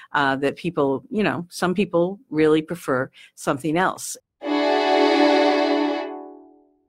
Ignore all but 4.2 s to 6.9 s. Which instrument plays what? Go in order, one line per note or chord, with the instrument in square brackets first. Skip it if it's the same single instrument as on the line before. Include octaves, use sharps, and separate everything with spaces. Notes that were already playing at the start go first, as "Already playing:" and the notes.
[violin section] D4 E4 F#4 G#4